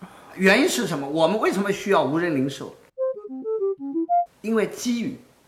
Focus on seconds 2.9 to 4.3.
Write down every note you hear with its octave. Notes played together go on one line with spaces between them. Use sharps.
C5
G#4
C4
A4
G4
C#4
E4
F5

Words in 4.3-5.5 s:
因为基于